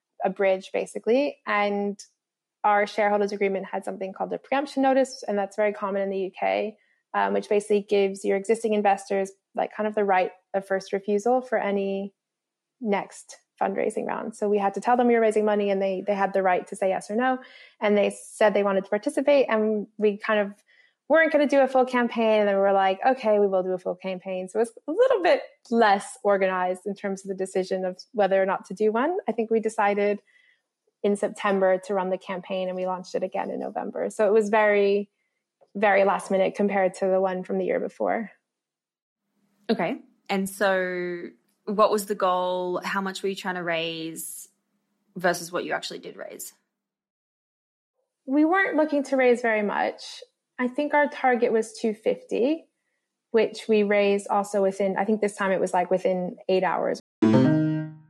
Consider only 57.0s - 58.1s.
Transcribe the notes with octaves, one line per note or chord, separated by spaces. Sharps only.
A2
C3
D#3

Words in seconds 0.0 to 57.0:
a bridge basically. And our shareholders agreement had something called a preemption notice. And that's very common in the UK, um, which basically gives your existing investors like kind of the right of first refusal for any next fundraising round. So we had to tell them we were raising money and they they had the right to say yes or no. And they said they wanted to participate and we kind of weren't going to do a full campaign. And then we were like, okay, we will do a full campaign. So it was a little bit less organized in terms of the decision of whether or not to do one. I think we decided in September to run the campaign and we launched it again in November. So it was very, very last minute compared to the one from the year before. Okay. And so what was the goal? How much were you trying to raise versus what you actually did raise? We weren't looking to raise very much. I think our target was 250, which we raised also within, I think this time it was like within eight hours